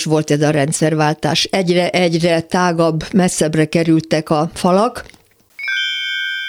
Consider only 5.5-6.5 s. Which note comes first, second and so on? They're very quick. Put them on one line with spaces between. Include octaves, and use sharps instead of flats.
C#7 D7 G6 F#6 G7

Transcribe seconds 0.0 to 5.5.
volt ez a rendszerváltás. Egyre, egyre tágabb, messzebbre kerültek a falak,